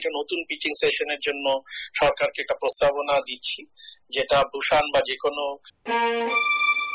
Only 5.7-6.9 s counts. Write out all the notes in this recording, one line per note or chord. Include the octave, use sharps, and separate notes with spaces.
A#3
D6